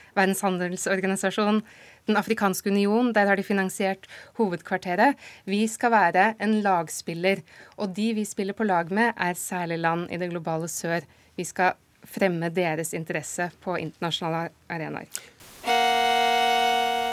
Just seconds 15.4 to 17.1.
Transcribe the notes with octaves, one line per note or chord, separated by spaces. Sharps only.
A#3 F#5